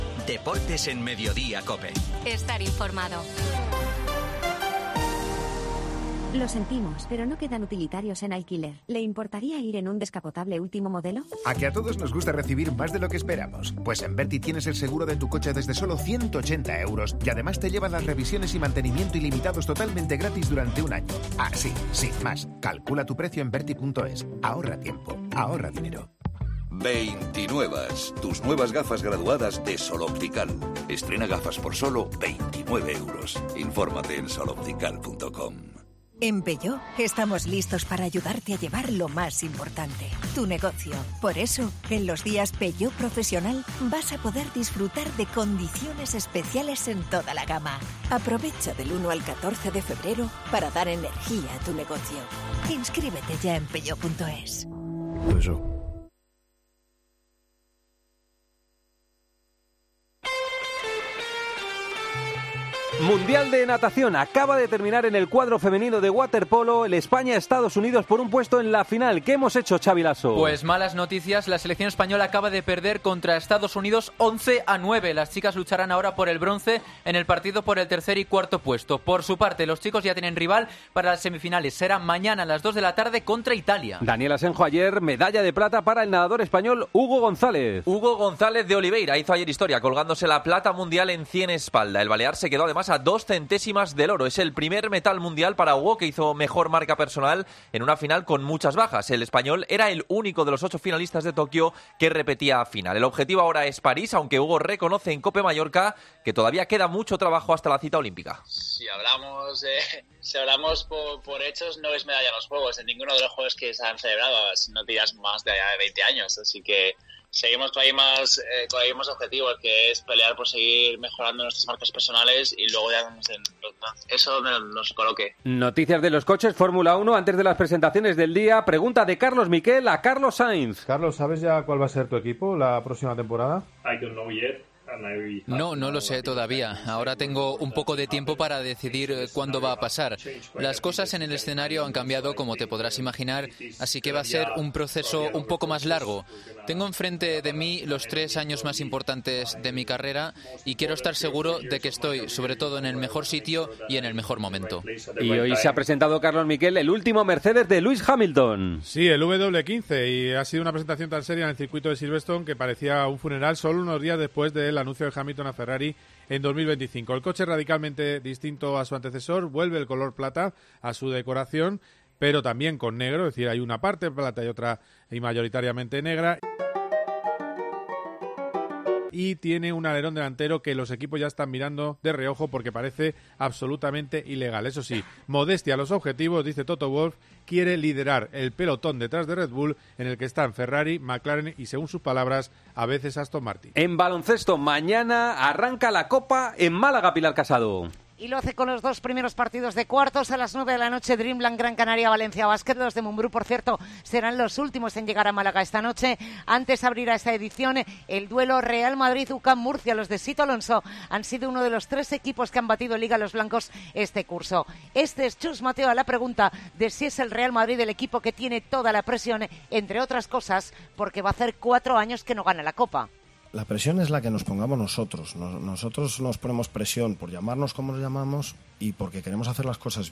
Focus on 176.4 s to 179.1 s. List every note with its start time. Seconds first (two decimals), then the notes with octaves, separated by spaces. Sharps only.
176.43 A4
176.59 C#5 F5
176.75 G4
176.92 C5 D#5
177.07 G4
177.24 A#4 D#5 G#5
177.40 D4
177.56 F#4 A#4
177.72 G4
177.89 A#4 C#5
178.05 E4
178.21 G4 B4
178.37 C#4
178.54 E4 G4 B4
178.70 D4
178.85 F#4 A#4 D5